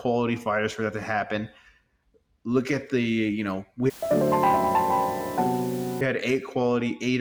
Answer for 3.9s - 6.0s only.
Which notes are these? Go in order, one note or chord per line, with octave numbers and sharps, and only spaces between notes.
E5
D3 F#3 A3 D5
C5 E5
A5 C6
G5 B5
E5 G5
G5 B5
A5 C6
G5 B5
C3 F#3 B3 F#5 A5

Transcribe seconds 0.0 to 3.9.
quality fighters for that to happen. Look at the, you know, we